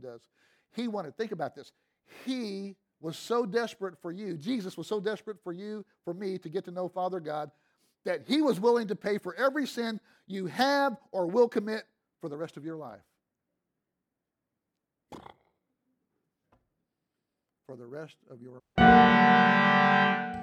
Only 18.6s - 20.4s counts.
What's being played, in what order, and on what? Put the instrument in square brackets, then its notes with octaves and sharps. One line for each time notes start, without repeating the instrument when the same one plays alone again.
[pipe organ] D3 G3 G4 [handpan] F#3 A#3 A4 [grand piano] F#5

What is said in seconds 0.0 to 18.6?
does. He wanted, think about this. He was so desperate for you, Jesus was so desperate for you, for me to get to know Father God, that he was willing to pay for every sin you have or will commit for the rest of your life. For the rest of your